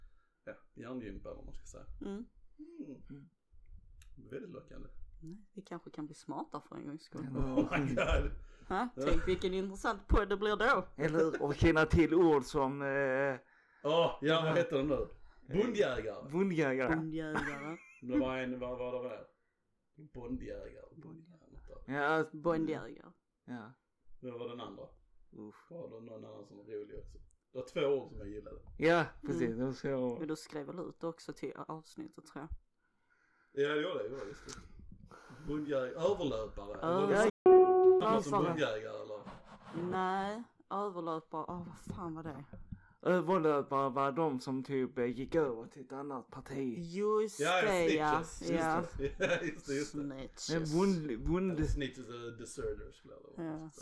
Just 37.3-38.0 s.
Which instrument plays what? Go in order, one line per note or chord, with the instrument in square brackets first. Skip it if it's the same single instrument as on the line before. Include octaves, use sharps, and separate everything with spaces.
[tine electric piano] F#4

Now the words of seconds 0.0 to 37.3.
ja, hjärngympa eller vad man ska säga. Mm. Mm. Väldigt lockande. Nej, vi kanske kan bli smarta för en gångs skull. Oh my god. Ha? Tänk vilken intressant podd det blir då. Eller hur? Och känna till ord som eh, Åh, ja vad heter den nu? Bondjägare. bondjägare. Bondjägare. Det var en, vad var det där? Bondjägare. Bondjägare. Ja, Bondjägare. ja. Vad var den andra? Usch. Var det någon annan som var rolig också? Det var två ord som jag gillade. Ja, precis. Och så, Men du skrev väl ut det också till avsnittet tror jag. Ja det gjorde det. just det. Bondjägare, överlöpare. Eller var det Överlöpare.